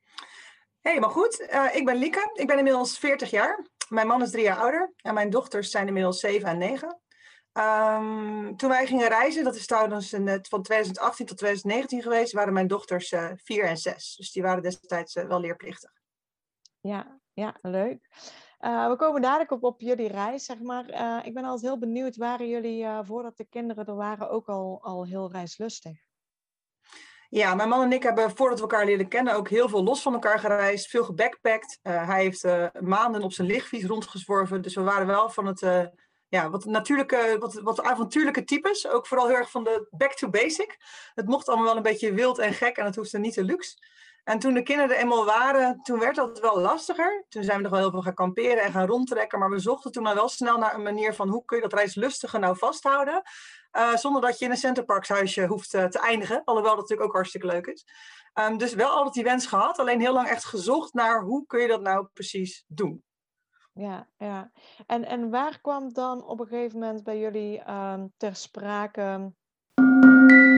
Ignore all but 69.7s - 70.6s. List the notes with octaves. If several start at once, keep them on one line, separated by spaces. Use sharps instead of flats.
C4
C4
B6